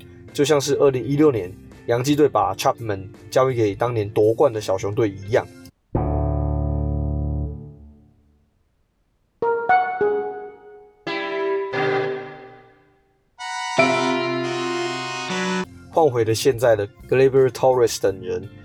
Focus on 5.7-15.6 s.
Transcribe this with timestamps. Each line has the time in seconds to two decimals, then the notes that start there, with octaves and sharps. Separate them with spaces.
5.95 D2 A2
9.42 A#4
9.69 F#5
10.01 G#4
11.07 G3 E4
11.73 A#2 D3 G4
13.40 F#5 A#5 B5
13.78 C3 F4 E5 D7
14.44 D#4 F#4 C6
15.30 F#3 D4 B4